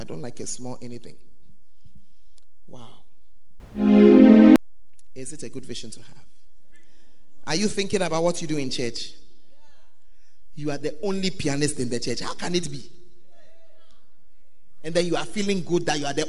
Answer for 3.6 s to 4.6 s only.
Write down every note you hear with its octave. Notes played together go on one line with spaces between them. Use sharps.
G#3 C4 F4 G#4
A3 C4 D#4